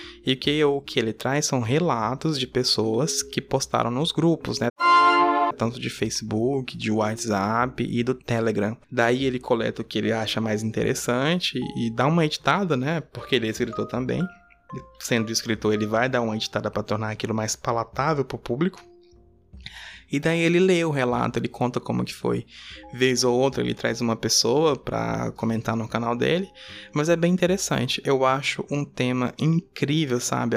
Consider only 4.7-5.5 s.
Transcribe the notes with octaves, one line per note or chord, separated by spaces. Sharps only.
D4 F4 A4 C6 F6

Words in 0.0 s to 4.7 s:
e que o que ele traz são relatos de pessoas que postaram nos grupos, né,